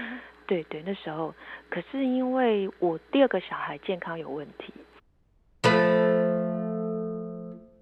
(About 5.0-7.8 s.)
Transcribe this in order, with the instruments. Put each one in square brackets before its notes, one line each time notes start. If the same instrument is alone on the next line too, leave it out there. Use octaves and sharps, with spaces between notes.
[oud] F3 A3 B4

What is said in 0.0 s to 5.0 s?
对对，那时候可是因为我第二个小孩健康有问题，